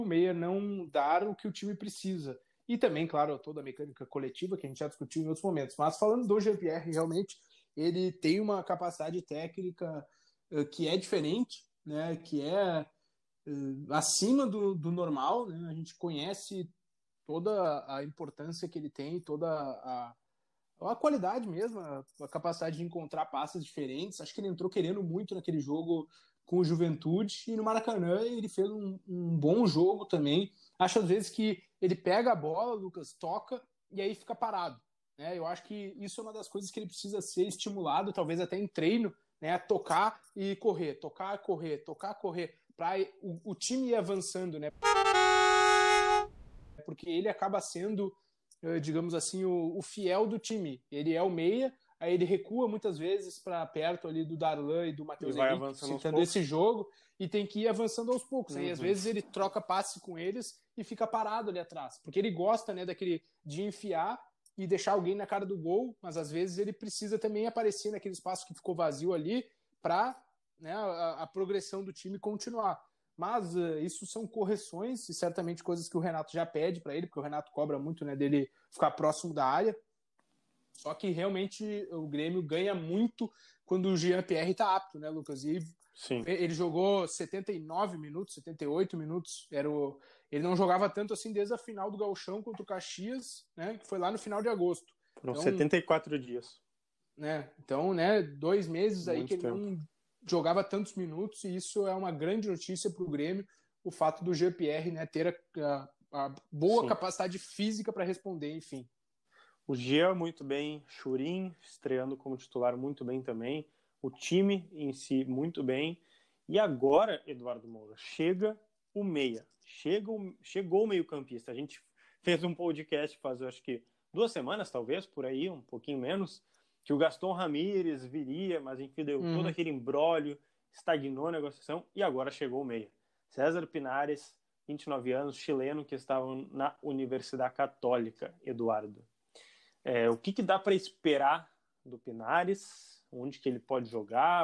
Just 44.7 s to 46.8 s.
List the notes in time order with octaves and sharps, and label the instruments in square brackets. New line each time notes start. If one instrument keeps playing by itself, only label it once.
[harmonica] G#4 A#4
G4 A4
G4 A4
F#4 G#4